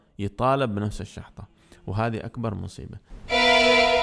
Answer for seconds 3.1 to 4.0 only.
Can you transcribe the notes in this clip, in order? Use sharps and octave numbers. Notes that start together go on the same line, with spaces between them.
B3 A#4 B4 E5 F5 D7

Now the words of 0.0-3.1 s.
يطالب بنفس الشحطة. وهذه أكبر مصيبة.